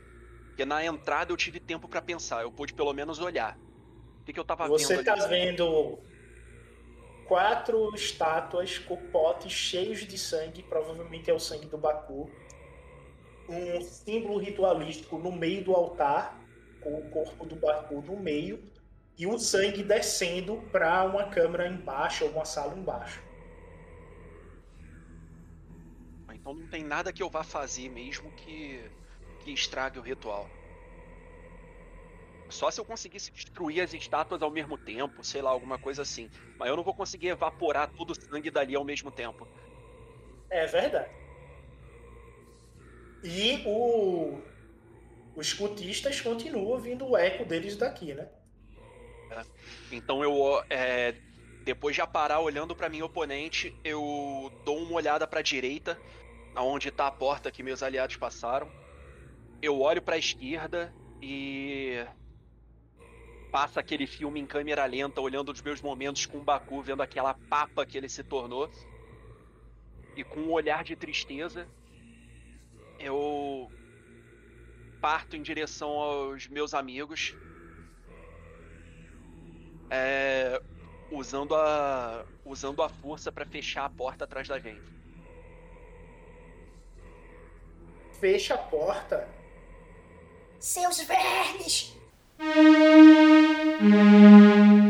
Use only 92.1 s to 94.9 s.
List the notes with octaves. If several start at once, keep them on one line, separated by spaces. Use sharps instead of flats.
D#4
G#3